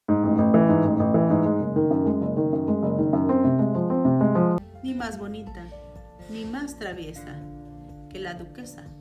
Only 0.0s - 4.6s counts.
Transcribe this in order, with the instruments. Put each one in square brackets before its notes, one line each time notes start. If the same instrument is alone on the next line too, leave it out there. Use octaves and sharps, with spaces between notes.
[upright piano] G#2
A1
A1
E3
G#2
A1
A1
E3
G#2
G#3
F#1
D#3
F#2
G#3
F#1
D#3
F#2
G#3
F#1
D#3
F#2
C4
C3
G#3
F3
C4
C3
G#3
F3